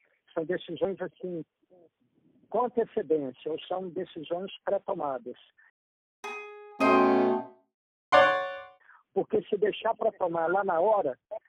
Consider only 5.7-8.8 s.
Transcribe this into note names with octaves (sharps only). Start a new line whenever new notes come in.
G#4
B2 A3 C#4 F#4 D#5 G5 C6
C#5 D5 F#5 C6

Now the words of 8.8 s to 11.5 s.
Porque se deixar para tomar lá na hora,